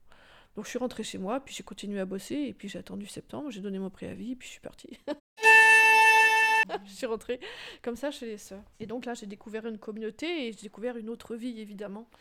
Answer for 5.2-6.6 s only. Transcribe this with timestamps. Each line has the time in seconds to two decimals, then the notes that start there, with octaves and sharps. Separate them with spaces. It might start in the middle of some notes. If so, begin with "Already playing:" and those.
5.39 A4 A5